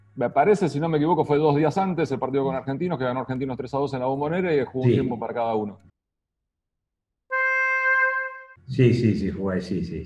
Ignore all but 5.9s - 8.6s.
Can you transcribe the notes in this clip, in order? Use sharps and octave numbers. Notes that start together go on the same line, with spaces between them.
C5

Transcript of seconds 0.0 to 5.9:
me parece, si no me equivoco, fue dos días antes el partido con Argentinos, que ganó Argentinos 3 a 2 en la bombonera y jugó un tiempo para cada uno.